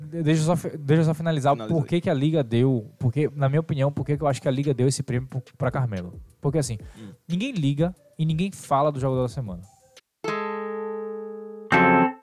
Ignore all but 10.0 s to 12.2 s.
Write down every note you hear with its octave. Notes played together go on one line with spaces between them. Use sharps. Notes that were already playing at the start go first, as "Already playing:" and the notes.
G#3 A4
F2 C#3 F#3 C4 A4